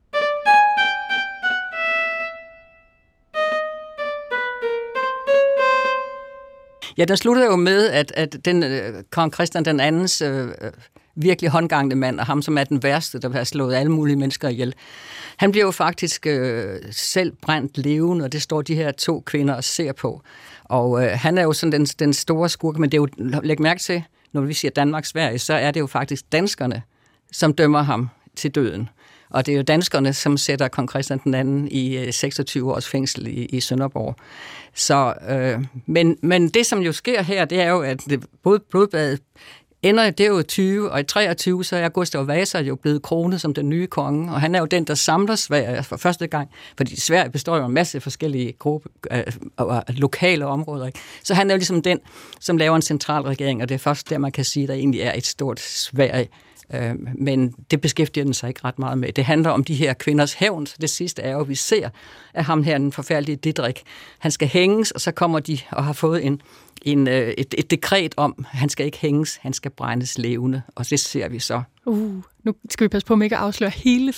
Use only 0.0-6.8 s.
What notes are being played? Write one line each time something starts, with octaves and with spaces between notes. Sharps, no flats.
D5
G#5
G5
G5
F#5
E5
D#5
D5
B4
A#4
C5
C#5
C5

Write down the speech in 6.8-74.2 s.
Ja, den slutter jo med, at, at den øh, kong Christian den andens øh, øh, virkelig håndgangende mand, og ham som er den værste, der har slået alle mulige mennesker ihjel. Han bliver jo faktisk øh, selv brændt levende, og det står de her to kvinder og ser på. Og øh, han er jo sådan den, den store skurk, men det er jo, læg mærke til, når vi siger Danmark-Sverige, så er det jo faktisk danskerne, som dømmer ham til døden. Og det er jo danskerne, som sætter kong Christian den anden i øh, 26 års fængsel i, i Sønderborg. Så, øh, men, men det, som jo sker her, det er jo, at det, både blodbadet ender det er jo 20, og i 23 så er Gustav Vasa jo blevet kronet som den nye konge, og han er jo den, der samler Sverige for første gang, fordi Sverige består jo af en masse forskellige gruppe, øh, og lokale områder. Ikke? Så han er jo ligesom den, som laver en central regering, og det er først der, man kan sige, der egentlig er et stort Sverige Øh, men det beskæftiger den sig ikke ret meget med. Det handler om de her kvinders hævn. Så det sidste er jo, at vi ser, at ham her, den forfærdelige Didrik, han skal hænges, og så kommer de og har fået en, en, øh, et, et dekret om, at han skal ikke hænges, han skal brændes levende. Og det ser vi så. Uh, nu skal vi passe på, at ikke afsløre hele